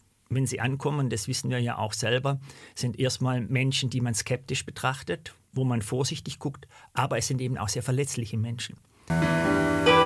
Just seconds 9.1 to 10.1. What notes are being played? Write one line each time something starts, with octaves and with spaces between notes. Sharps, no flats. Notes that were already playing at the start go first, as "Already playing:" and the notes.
Already playing: E2 E3
E2 E3
G2 G3
E3 E4 G4 B4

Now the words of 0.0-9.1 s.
wenn sie ankommen, das wissen wir ja auch selber, sind erstmal Menschen, die man skeptisch betrachtet, wo man vorsichtig guckt, aber es sind eben auch sehr verletzliche Menschen.